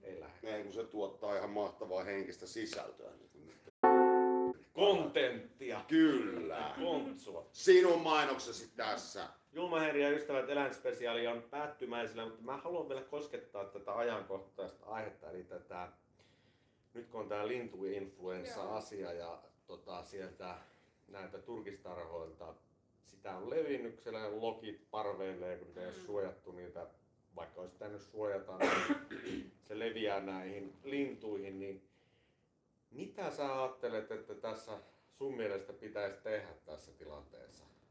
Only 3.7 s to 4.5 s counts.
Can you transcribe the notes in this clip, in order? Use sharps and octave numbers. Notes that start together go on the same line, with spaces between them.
C4 F#4 A4 A5